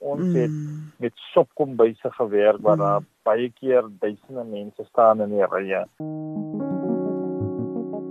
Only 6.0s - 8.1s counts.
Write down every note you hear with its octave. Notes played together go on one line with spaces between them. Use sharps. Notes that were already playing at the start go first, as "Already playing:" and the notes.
Already playing: D#3
G#3
G#3
C#4
F#3
F#3
A#3
G#3
F#3
G#2
A#2
A#3
G#3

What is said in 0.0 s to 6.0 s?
Ons mm. het met sopkombuise gewerk waar mm. daar baie keer duisende mense staan in die rye.